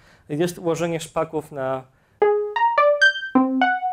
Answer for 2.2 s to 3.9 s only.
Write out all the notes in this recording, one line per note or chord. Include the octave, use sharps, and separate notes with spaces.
G#4
A#5
D5
G6
C4
F#5